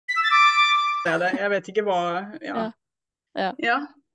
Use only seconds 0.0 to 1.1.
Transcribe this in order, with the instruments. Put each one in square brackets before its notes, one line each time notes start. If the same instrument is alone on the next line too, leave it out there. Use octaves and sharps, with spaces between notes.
[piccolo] B6
E6
A6
D6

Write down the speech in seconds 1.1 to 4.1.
kaller jeg det. Jeg vet ikke hva Ja. Ja. Ja.